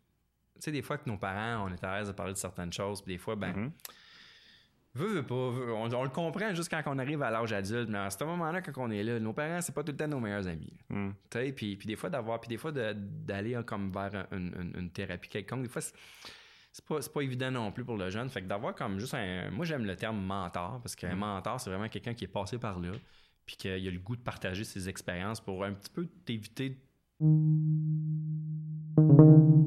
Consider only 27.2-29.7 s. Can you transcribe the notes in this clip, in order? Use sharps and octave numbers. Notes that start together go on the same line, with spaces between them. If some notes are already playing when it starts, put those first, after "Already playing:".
Already playing: D#3
D#3
C#3
D#3
E3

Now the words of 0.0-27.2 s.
Tu sais, des fois que nos parents, on est à l'aise de parler de certaines choses. Puis des fois, ben. Mhm. Veux, veux pas, veux- on, on le comprend juste quand on arrive à l'âge adulte, mais à ce moment-là, quand on est là, nos parents, c'est pas tout le temps nos meilleurs amis. Sais, puis, puis des fois d'avoir, puis des fois de- d'aller hein, comme vers une, une- une thérapie quelconque, des fois c'est- pas, pas évident non plus pour le jeune. Fait que d'avoir comme juste un. Moi j'aime le terme mentor parce qu'un mentor c'est vraiment quelqu'un qui est passé par là, puis qu'il a le goût de partager ses expériences pour un petit peu t'éviter de